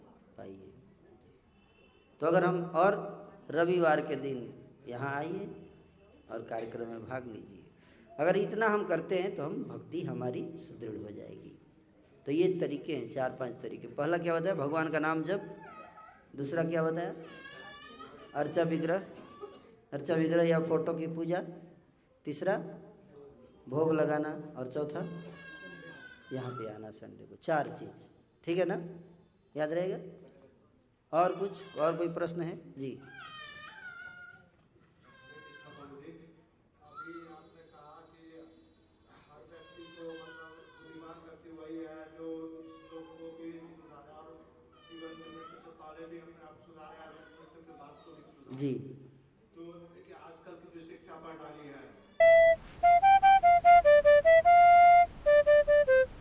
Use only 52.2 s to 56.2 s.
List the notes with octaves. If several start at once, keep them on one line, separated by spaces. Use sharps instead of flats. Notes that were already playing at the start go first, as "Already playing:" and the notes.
Already playing: E5
F5
G5
G5
F5
F5
D5
D5
E5
F5
D5
D5
D5
C5